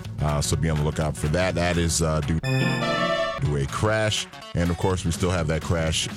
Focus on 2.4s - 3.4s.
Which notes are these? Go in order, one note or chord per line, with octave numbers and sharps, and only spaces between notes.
C3 A6 D#7
D#3 F3 A#3
D5 E5
C#5